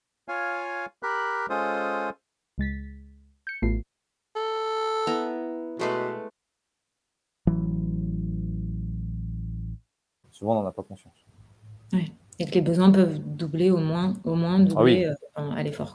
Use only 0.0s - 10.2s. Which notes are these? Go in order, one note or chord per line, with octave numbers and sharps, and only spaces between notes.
F4 C#5 F5 G#5
G4 A#4 B5 F#6
G#3 C#4 F4 A4 C5 D#6
C#2 G#3 A6 B6
G6 C#7
A1 A3 B3 F4 C7
A4
B3 E4 A#5
B2 G#3 A3 B4
A1 E3 F#3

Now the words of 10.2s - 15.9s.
Souvent, on n'en a pas conscience. Ouais. Et que les besoins peuvent doubler au moins, au moins doubler ah à l'effort.